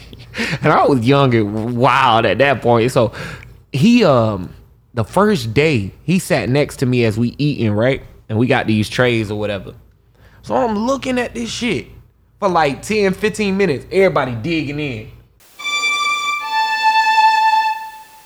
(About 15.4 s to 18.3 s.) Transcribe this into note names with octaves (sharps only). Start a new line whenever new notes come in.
D6
A5